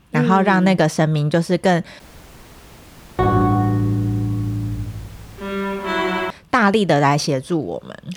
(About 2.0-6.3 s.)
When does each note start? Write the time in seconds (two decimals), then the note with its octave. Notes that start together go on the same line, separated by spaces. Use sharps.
3.19 A1 G2 F#4
5.39 G3
5.82 F#3 E4